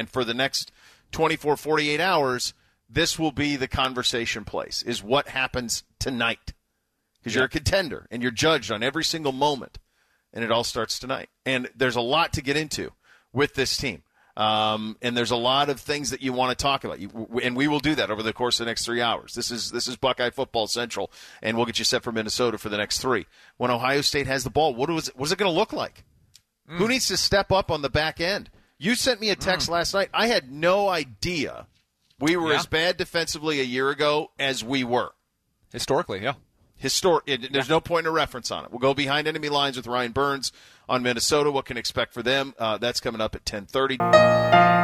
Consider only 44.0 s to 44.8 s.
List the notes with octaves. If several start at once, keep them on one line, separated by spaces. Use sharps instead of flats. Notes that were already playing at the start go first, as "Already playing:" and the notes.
Already playing: A#2 F3
A#2 D#5
F3 F5